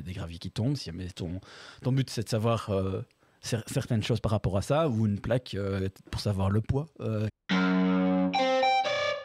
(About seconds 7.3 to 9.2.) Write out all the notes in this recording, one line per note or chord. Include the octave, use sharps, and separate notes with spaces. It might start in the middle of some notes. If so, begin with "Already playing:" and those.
F#2
C5 G5
G5
C#5 D5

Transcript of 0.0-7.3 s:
graviers qui tombent. Si ton, ton but c'est de savoir certaines choses par rapport à ça, ou une plaque euh, pour savoir le poids euh,